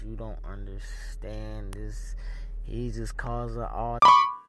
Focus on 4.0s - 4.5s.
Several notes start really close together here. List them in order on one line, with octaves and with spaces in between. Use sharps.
D6 B5 C#6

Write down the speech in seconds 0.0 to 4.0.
You don't understand this. He just causing all